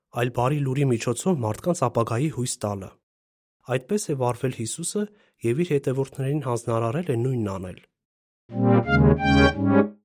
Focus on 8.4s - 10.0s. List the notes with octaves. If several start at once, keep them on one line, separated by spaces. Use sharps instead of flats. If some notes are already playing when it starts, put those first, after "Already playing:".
A#2 G3 C4
D#2 C#3 G#3 F5
D#2 C#3 G#3 C#4 G5
G#2 G3 C#4